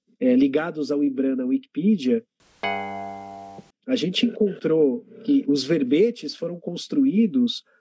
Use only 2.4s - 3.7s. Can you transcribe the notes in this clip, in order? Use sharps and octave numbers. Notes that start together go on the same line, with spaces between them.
G2 G#4 F#5